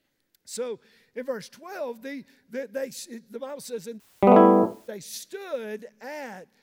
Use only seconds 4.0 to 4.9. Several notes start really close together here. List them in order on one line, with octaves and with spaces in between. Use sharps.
G3 B3 A3 E4